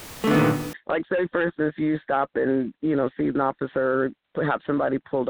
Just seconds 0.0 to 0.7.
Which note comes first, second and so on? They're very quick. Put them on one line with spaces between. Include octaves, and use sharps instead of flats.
A3 D3 B3 D#3 A#2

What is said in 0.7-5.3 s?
Like say for instance you stop and, you know, see an officer have somebody pulled